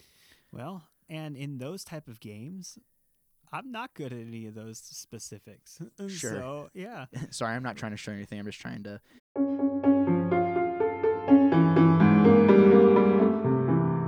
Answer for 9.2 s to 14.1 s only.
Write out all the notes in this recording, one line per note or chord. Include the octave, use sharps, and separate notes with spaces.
C#4
C#4
C#4
F3
F4
F4
A4
A4
C#4
E3
E3
G#2
A#3
G3
A#3
G3
A3
C3
E3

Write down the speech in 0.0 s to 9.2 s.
Well, and in those type of games, I'm not good at any of those specifics. Sure. So yeah. Sorry, I'm not trying to show anything. I'm just trying to